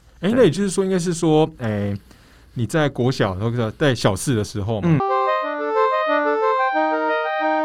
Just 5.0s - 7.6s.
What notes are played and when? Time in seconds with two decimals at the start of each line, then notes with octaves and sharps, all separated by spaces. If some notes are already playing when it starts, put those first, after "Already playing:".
Already playing: G4
5.10 C5
5.27 D#5
5.43 D4
5.59 A4
5.76 C5
5.92 D#5
6.08 D4
6.25 A4
6.42 C5
6.59 G5
6.75 D#4
6.92 A#4
7.08 D#5
7.25 G5
7.41 D#4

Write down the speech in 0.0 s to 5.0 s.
哎、对那也就是说，应该是说，哎、你在国小，或者在小四的时候嘛，嗯。